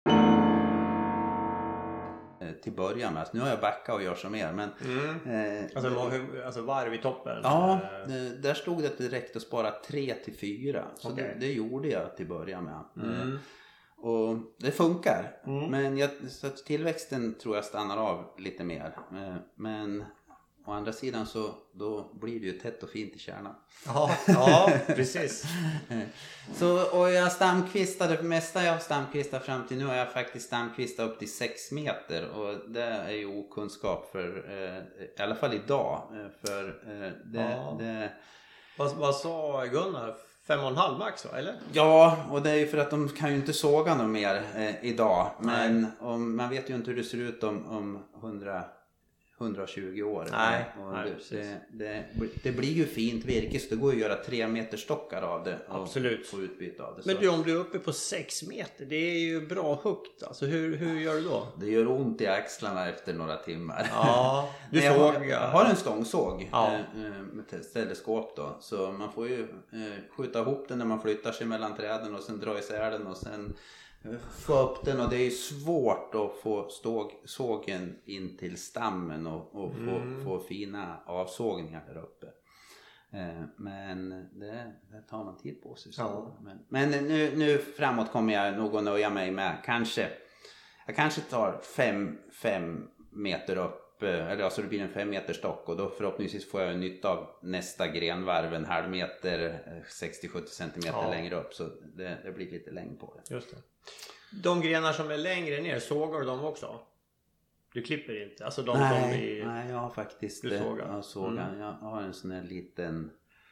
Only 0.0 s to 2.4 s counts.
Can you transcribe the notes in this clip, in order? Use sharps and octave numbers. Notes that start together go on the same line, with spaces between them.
F#1 E2 A3 D4 F#5 F#7